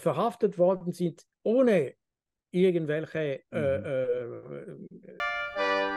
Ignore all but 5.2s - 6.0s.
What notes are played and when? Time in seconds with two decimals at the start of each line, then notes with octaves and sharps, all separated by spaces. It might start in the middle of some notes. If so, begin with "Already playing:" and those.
Already playing: D5 F5
5.56 G3 D4 G4 B4 D5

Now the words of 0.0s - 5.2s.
verhaftet worden sind ohne irgendwelche äh, mhm.